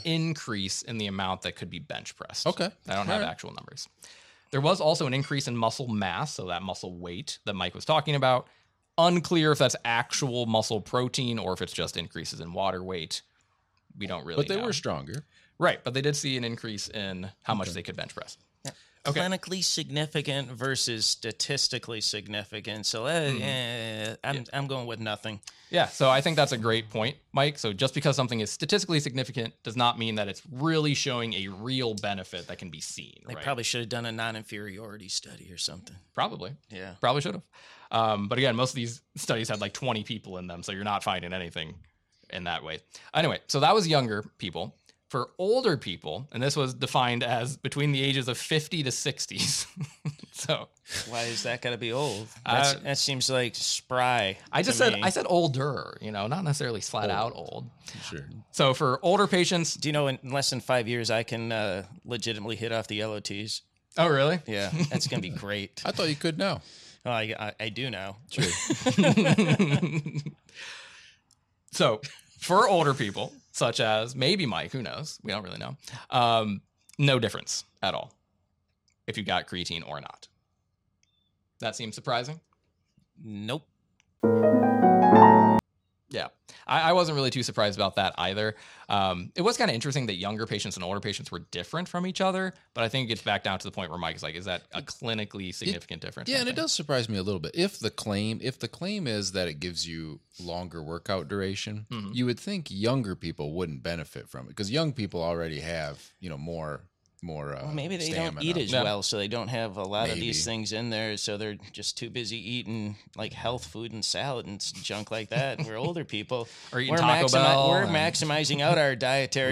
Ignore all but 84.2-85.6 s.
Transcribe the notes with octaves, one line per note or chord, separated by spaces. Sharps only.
A2 A#4
D#5
B3
G5
F#3 F#5
G#5
A2 A5
A#5